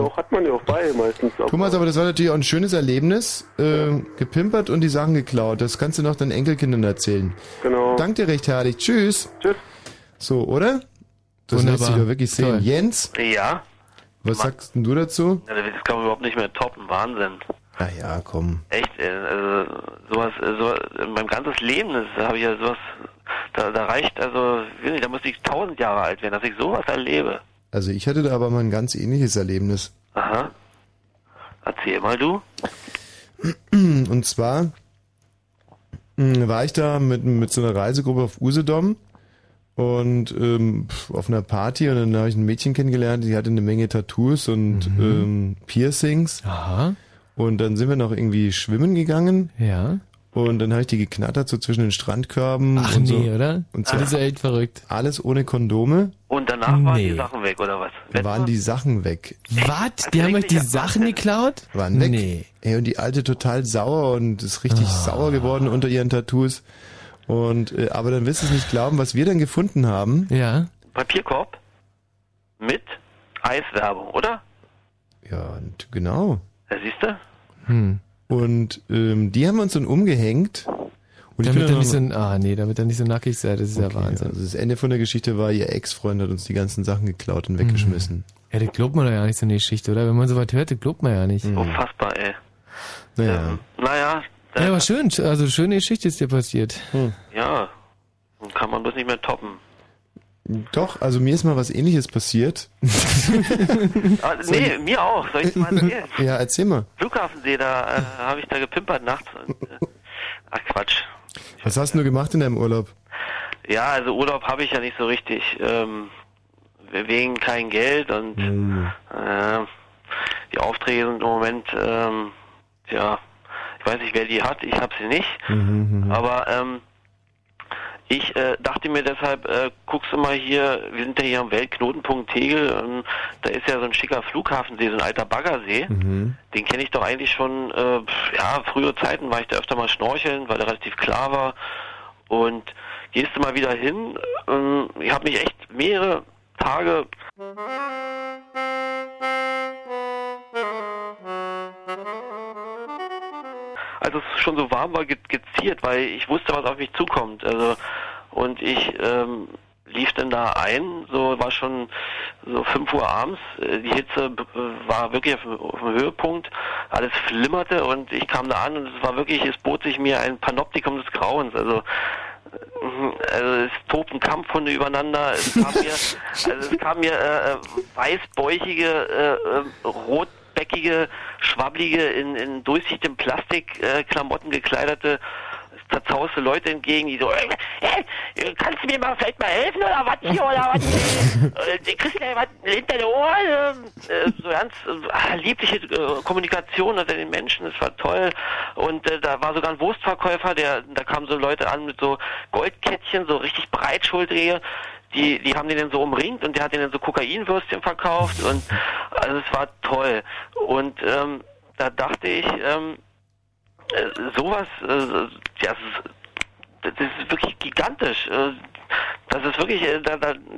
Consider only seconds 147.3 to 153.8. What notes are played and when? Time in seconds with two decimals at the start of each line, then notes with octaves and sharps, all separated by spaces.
147.39 G3
147.56 G#3
147.67 C4
147.78 C#4
147.88 C4
148.55 C4
149.22 C4
149.88 B3
150.55 A#3
150.63 G#3
150.72 A3
150.80 G#3
151.21 F#3
151.88 F#3
151.96 G3
152.05 G#3
152.13 A3
152.21 B3
152.31 G#3
152.37 A3
152.54 G#3
152.65 A3
152.76 A#3
152.87 D4
152.98 F#4
153.09 F#4
153.20 F#4
153.32 D4
153.42 C4
153.53 B3